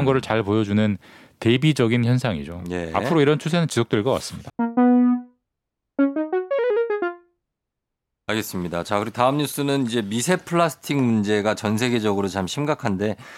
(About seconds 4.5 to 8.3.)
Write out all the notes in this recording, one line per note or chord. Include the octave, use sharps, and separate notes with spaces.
A#3
B3
C#4
D#4
F#4
C#5
A#4
B4
G#4
A#4
G#4
F4